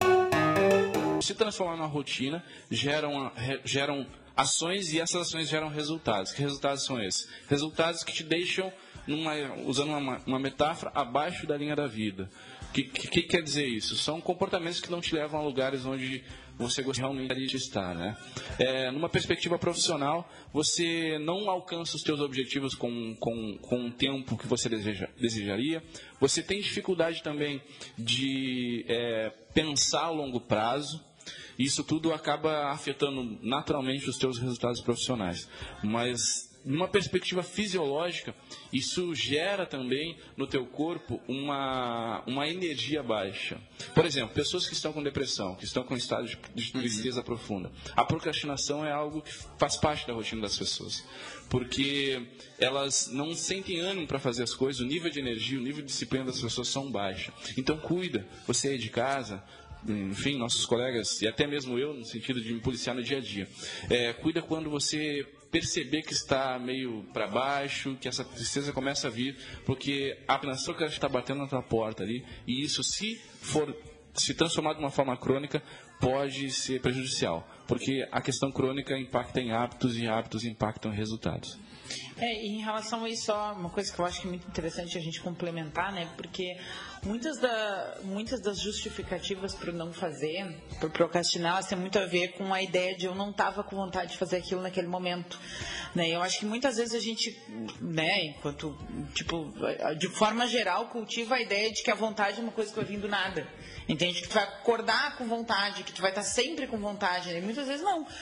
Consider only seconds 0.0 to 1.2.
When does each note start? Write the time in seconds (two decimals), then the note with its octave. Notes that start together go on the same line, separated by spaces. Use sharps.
0.01 F#4
0.32 D#3
0.56 G3
0.71 A4
0.94 D#2